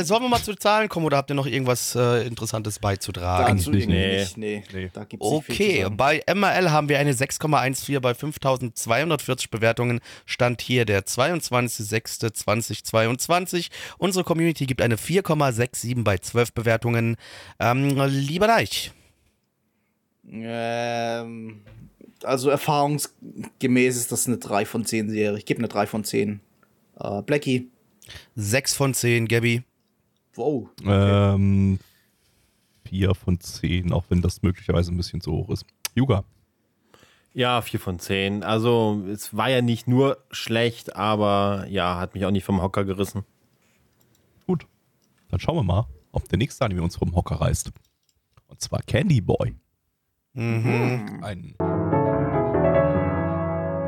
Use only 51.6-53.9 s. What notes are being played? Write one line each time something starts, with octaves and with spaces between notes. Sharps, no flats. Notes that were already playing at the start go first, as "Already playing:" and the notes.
Already playing: F#2 E3 F#4 A4
G#2
C#3 A4 C#5
C#5 E5
D2
B2 E4 G#4
E4
E2 D4 F#4
C#5 E5
D3 C#5 E5
F#2
E3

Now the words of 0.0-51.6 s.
sollen wir mal zu Zahlen kommen oder habt ihr noch irgendwas äh, Interessantes beizutragen? Dazu nicht, nee. nicht. Nee, Nee. da gibt's nicht viel zu Okay, bei MRL haben wir eine 6,14 bei 5240 Bewertungen. Stand hier der 22.06.2022. Unsere Community gibt eine 4,67 bei 12 Bewertungen. Ähm, lieber Deich, Ähm, also erfahrungsgemäß ist das eine 3 von 10 Serie. Ich gebe eine 3 von 10. Äh, Blackie. 6 von 10, Gabby. Wow. Ähm, vier von zehn, auch wenn das möglicherweise ein bisschen zu hoch ist. Yuga. Ja, 4 von 10. Also es war ja nicht nur schlecht, aber ja, hat mich auch nicht vom Hocker gerissen. Gut. Dann schauen wir mal, ob der nächste Anime uns vom Hocker reißt. Und zwar Candy Boy. Ein